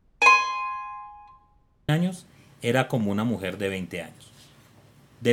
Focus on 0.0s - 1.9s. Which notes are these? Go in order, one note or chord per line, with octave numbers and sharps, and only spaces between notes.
G#5 C6